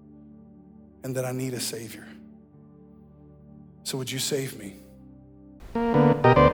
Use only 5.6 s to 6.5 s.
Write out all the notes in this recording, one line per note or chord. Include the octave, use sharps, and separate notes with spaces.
A#3
D3 A#3 B3
B2 G4 A#4 D#5
D2 B3 C5 D5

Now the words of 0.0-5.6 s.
and that I need a Savior. So would you save me?